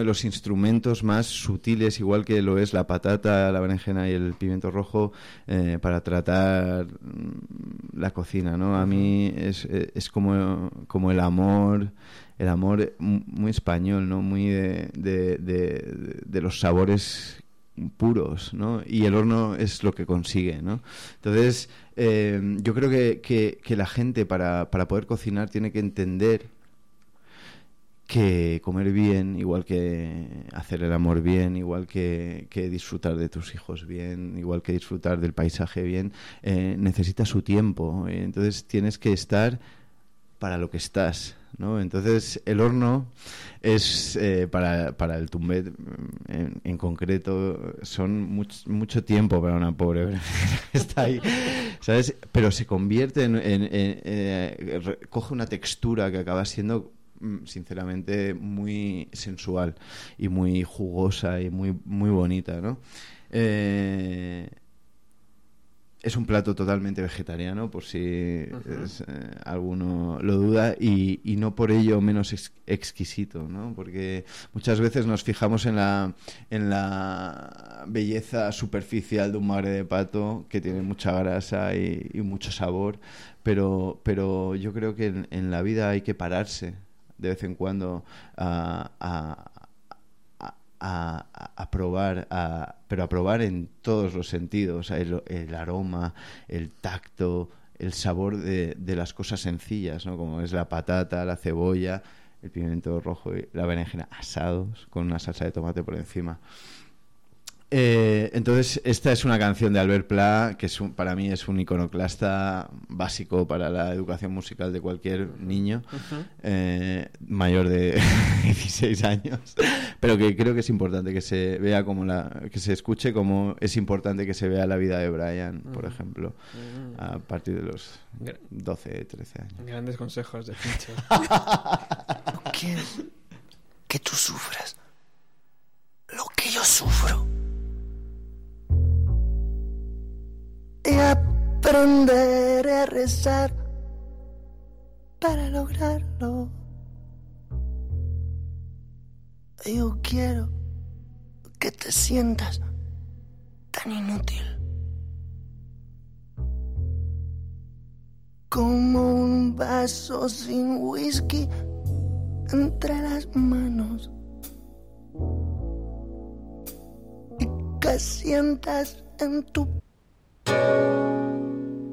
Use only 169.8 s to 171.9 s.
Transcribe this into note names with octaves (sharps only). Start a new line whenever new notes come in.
B2 G#3 C#4 D5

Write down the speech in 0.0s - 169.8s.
de los instrumentos más sutiles, igual que lo es la patata, la berenjena y el pimiento rojo, eh, para tratar mm, la cocina, ¿no? A mí es, eh, es como, como el amor, el amor m- muy español, ¿no? Muy de, de, de- de los sabores puros, ¿no? Y el horno es lo que consigue, ¿no? Entonces, eh, yo creo que, que, que la gente para, para poder cocinar tiene que entender que comer bien, igual que hacer el amor bien, igual que, disfrutar de tus hijos bien, igual que disfrutar del paisaje bien, eh, necesita su tiempo. Entonces tienes que estar para lo que estás, ¿no? Entonces el horno es eh, para, para el tumbet mm, en, concreto son much- mucho tiempo para una pobre está ahí, ¿sabes? Pero se convierte en, en- eh, coge una textura que acaba siendo sinceramente muy sensual y muy jugosa y muy muy bonita, ¿no? Eh, es un plato totalmente vegetariano, por si es, eh, alguno lo duda, y, y no por ello menos ex- exquisito, ¿no? Porque muchas veces nos fijamos en la, en la belleza superficial de un magre de pato que tiene mucha grasa y, y mucho sabor, pero, pero yo creo que en, en la vida hay que pararse de vez en cuando a, a- a, a- probar, pero a probar en todos los sentidos, el, el aroma, el tacto, el sabor de, de las cosas sencillas, ¿no? como es la patata, la cebolla, el pimiento rojo y la berenjena asados con una salsa de tomate por encima. Eh, entonces, esta es una canción de Albert Pla, que es un- para mí es un iconoclasta básico para la educación musical de cualquier niño eh, mayor de 16 años, pero que creo que es importante que se vea como la, que se escuche como es importante que se vea la vida de Brian, por ejemplo, a partir de los 12, 13 años. Grandes consejos de Fincho. No quiero que tú sufras lo que yo sufro. Aprenderé a rezar para lograrlo. Yo quiero que te sientas tan inútil como un vaso sin whisky entre las manos y que sientas en tu